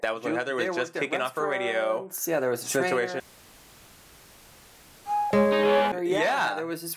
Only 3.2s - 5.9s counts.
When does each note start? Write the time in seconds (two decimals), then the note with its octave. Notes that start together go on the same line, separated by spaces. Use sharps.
5.07 G#5
5.33 G#3 C#5
5.52 D#4
5.63 B3 G#4